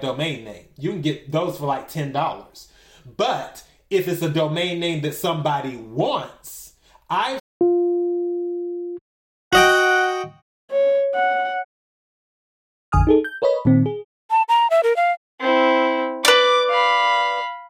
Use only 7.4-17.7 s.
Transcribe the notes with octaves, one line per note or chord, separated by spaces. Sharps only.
F4
F#4 D#5 F#5 G5
C#5
F#5
A1 F2 D3 G#5 D#6 F6
D#4 G#4 A4
G6
A#4 B4 C#5 D#5 B5
A#2 D#3 C4
G#4
A5
A#5
E5
A#4
F5
C4 E4
B4 D5 D6
F5 B5